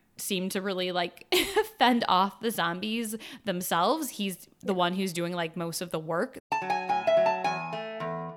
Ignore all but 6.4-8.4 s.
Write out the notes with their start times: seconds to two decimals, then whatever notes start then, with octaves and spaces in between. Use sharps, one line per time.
6.52 A5
6.62 F#3
6.70 G#5
6.89 A2 G#5
7.07 E5
7.17 F#3
7.26 A5
7.44 E2 G#5
7.73 A3
8.00 E2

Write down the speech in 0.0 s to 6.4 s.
seem to really like fend off the zombies themselves he's the one who's doing like most of the work